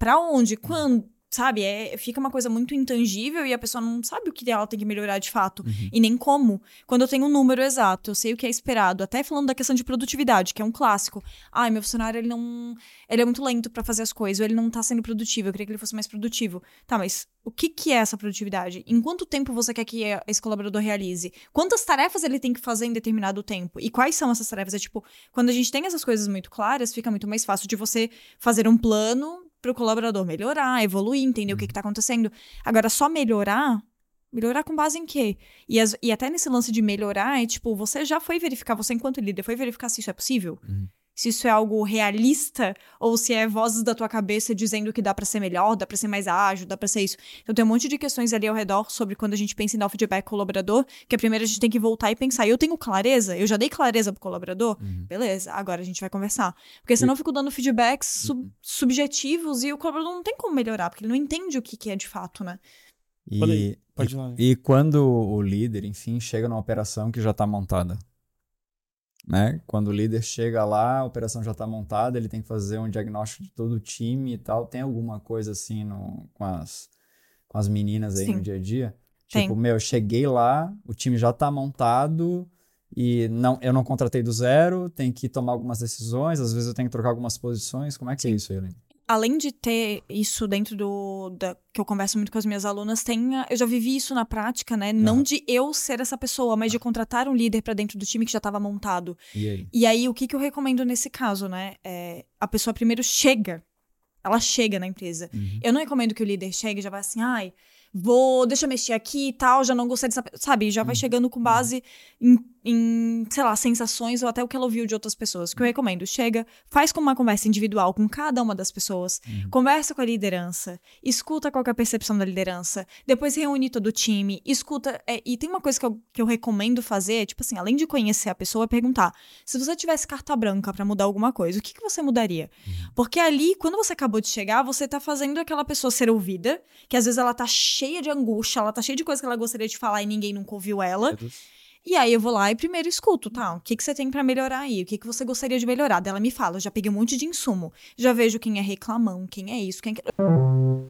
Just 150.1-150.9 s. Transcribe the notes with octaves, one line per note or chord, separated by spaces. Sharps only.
G3
E3
C3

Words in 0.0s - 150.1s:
Pra onde? Quando? Sabe? É, fica uma coisa muito intangível e a pessoa não sabe o que ela tem que melhorar de fato. E nem como. Quando eu tenho um número exato, eu sei o que é esperado. Até falando da questão de produtividade, que é um clássico. Ai, meu funcionário, ele não. Ele é muito lento pra fazer as coisas, ou ele não tá sendo produtivo. Eu queria que ele fosse mais produtivo. Tá, mas o que, que é essa produtividade? Em quanto tempo você quer que esse colaborador realize? Quantas tarefas ele tem que fazer em determinado tempo? E quais são essas tarefas? É tipo, quando a gente tem essas coisas muito claras, fica muito mais fácil de você fazer um plano para o colaborador melhorar, evoluir, entender o que, que tá acontecendo. Agora, só melhorar. Melhorar com base em quê? E, as- e até nesse lance de melhorar, é tipo, você já foi verificar, você enquanto líder, foi verificar se isso é possível? Se isso é algo realista ou se é vozes da tua cabeça dizendo que dá pra ser melhor, dá pra ser mais ágil, dá pra ser isso. Então tem um monte de questões ali ao redor sobre quando a gente pensa em dar o feedback colaborador, que a primeira a gente tem que voltar e pensar, eu tenho clareza? Eu já dei clareza pro colaborador? Beleza, agora a gente vai conversar. Porque senão eu fico dando feedbacks sub- subjetivos e o colaborador não tem como melhorar, porque ele não entende o que, que é de fato, né? Pode E, ir, pode ir lá. e quando o líder, enfim, chega numa operação que já está montada. Né? Quando o líder chega lá, a operação já está montada, ele tem que fazer um diagnóstico de todo o time e tal. Tem alguma coisa assim no, com, as, com as meninas aí Sim. no dia a dia? Tem. Tipo, meu, eu cheguei lá, o time já está montado e não, eu não contratei do zero, tem que tomar algumas decisões, às vezes eu tenho que trocar algumas posições. Como é que é isso, Helene? Além de ter isso dentro do. Da, que eu converso muito com as minhas alunas, tem. Eu já vivi isso na prática, né? Não de eu ser essa pessoa, mas de contratar um líder pra dentro do time que já estava montado. E aí? E aí, o que, que eu recomendo nesse caso, né? É, a pessoa primeiro chega. Ela chega na empresa. Eu não recomendo que o líder chegue e já vai assim, ai, vou, deixa eu mexer aqui e tal, já não gostei dessa. pe-", Sabe? Já vai chegando com base em, em, sei lá, sensações ou até o que ela ouviu de outras pessoas. O que eu recomendo? Chega, faz com uma conversa individual com cada uma das pessoas, conversa com a liderança, escuta qual é a percepção da liderança, depois reúne todo o time, escuta. é, e tem uma coisa que eu, que eu recomendo fazer, tipo assim, além de conhecer a pessoa, é perguntar: se você tivesse carta branca pra mudar alguma coisa, o que, que você mudaria? Porque ali, quando você acabou de chegar, você tá fazendo aquela pessoa ser ouvida, que às vezes ela tá cheia de angústia, ela tá cheia de coisa que ela gostaria de falar e ninguém nunca ouviu ela. E aí eu vou lá e primeiro escuto, tá? O que, que você tem pra melhorar aí? O que, que você gostaria de melhorar? Daí ela me fala, eu já peguei um monte de insumo. Já vejo quem é reclamão, quem é isso, quem é...